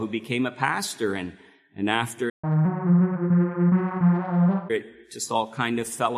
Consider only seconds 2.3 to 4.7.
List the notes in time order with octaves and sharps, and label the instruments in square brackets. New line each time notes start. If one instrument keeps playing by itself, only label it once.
[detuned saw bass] D#3
F#3
F3
F#3
F3
F3
F#3
F3
F#3
F3
G3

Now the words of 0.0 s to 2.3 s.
who became a pastor and, and after